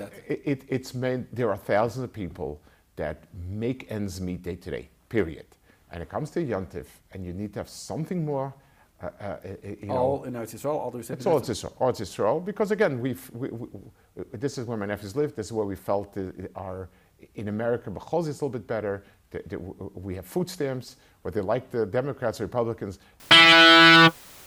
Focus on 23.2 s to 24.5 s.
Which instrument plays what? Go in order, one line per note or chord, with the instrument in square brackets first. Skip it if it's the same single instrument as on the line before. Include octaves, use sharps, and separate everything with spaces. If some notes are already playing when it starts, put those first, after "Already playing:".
[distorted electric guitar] E3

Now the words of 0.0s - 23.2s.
It, it, it's meant there are thousands of people that make ends meet day to day. Period. And it comes to Yontif, and you need to have something more. Uh, uh, you know, all in Eretz Yisrael, all the. It's all it's Israel. All it's Israel. Because again, we've, we, we, this is where my nephews live. This is where we felt our in America, Bechol is a little bit better. The- the- we have food stamps. Whether they like the Democrats or Republicans,